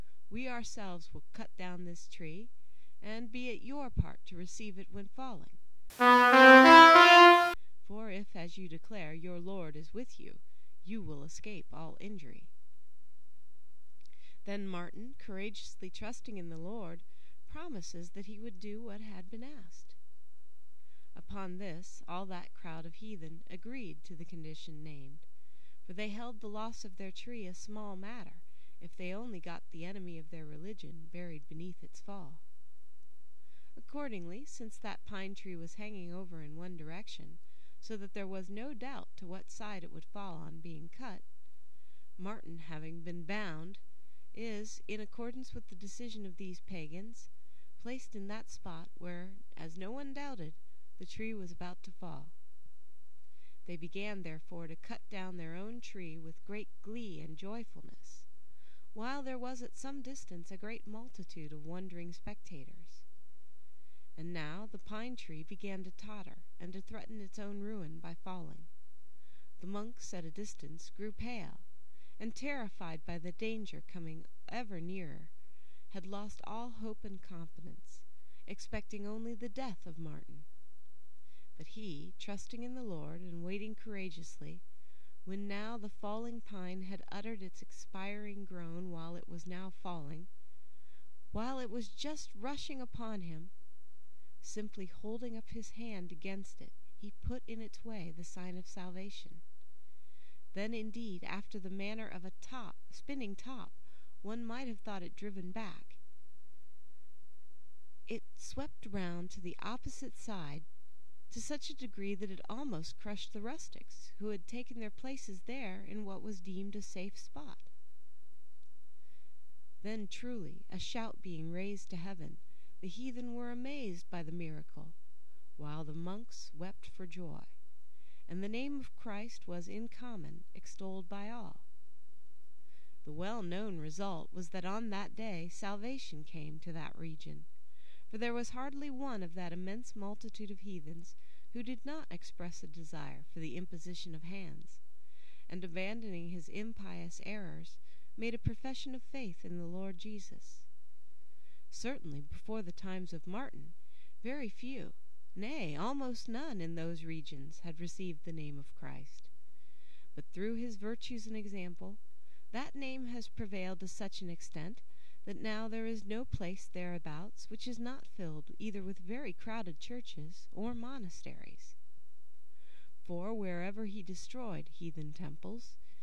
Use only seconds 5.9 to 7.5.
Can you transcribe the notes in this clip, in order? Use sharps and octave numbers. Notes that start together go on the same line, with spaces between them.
B3
C4
E4
F4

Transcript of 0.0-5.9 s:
we ourselves will cut down this tree, and be it your part to receive it when falling.